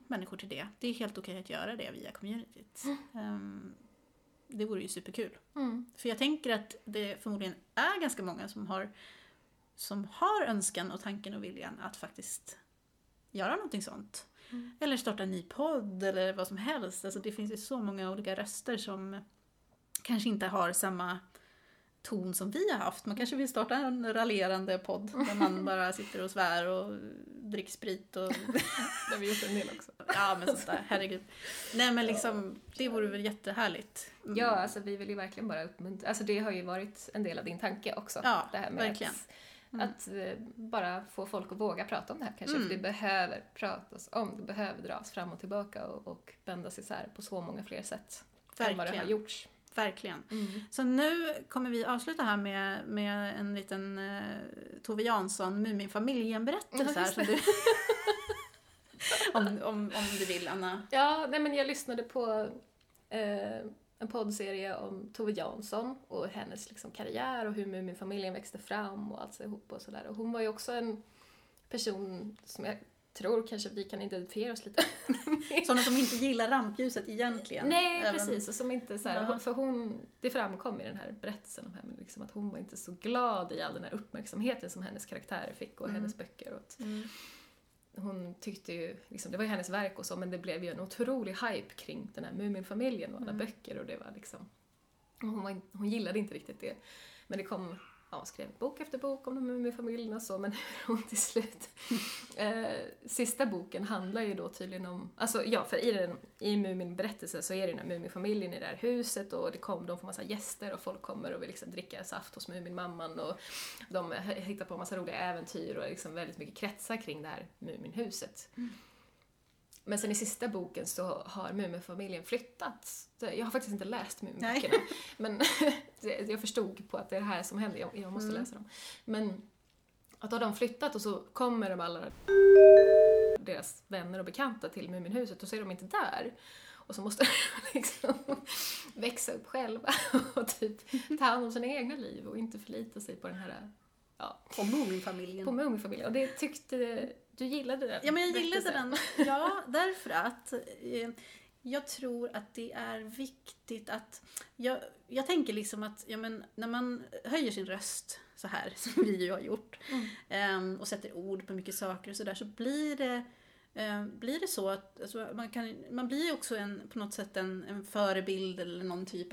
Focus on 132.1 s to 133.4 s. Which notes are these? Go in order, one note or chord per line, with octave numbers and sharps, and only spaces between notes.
G4
D#5
A4